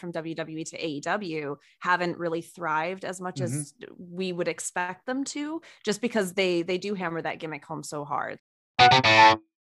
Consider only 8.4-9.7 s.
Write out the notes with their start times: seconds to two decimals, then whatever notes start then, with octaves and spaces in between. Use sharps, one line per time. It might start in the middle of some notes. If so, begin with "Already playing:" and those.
8.79 B2 F#5
8.92 C3
9.05 A2
9.17 A5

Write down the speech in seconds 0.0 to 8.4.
from WWE to AEW haven't really thrived as much as we would expect them to, just because they they do hammer that gimmick home so hard.